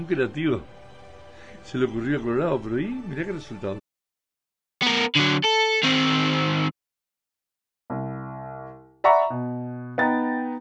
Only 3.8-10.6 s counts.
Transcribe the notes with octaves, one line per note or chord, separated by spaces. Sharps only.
B3 A#4
D3 F#3
A4
D#3 C4
C2
D5 E5 F#5 A#5 B5 C#6
B2
B3 D#4 G5 A#5 A6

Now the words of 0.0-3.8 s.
creativo se le ocurrió a Colorado, pero ahí, mirá qué resultado,